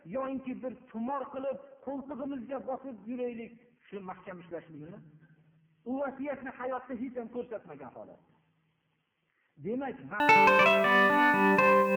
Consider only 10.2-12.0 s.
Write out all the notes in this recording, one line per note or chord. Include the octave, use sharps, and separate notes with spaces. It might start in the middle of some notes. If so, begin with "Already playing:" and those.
Already playing: D4
A4
G3
C5
G3 D5
E5
B3 D5
D4
G3
G3 C5